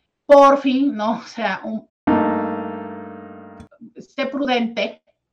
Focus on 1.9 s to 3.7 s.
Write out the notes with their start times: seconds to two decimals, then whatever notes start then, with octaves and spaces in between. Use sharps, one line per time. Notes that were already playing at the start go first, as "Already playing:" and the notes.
2.07 G2 A3 A#3 D#4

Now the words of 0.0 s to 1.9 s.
por fin, ¿no? O sea,